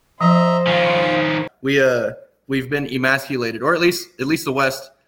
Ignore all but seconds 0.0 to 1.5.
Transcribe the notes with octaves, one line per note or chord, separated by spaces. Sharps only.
F3 C5 D#5 E5 A#5
D#3 C#4 F4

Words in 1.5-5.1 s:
we uh we've been emasculated, or at least at least the West